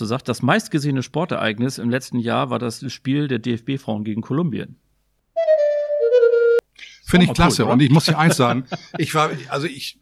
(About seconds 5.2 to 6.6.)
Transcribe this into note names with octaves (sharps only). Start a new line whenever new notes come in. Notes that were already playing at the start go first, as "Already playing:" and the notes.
E5
D#5
D5
A#4
B4
A#4
A#4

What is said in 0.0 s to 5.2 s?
sagst, das meistgesehene Sportereignis im letzten Jahr war das Spiel der DFB-Frauen gegen Kolumbien.